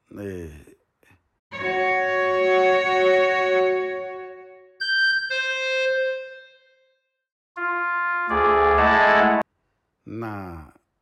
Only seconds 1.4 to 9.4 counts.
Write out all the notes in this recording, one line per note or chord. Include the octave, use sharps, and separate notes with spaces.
F#4 C#5
G6
C5
F4
D2 G#4 D5
G#3 A3 E4 F#5 A5 A#5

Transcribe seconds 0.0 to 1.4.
é,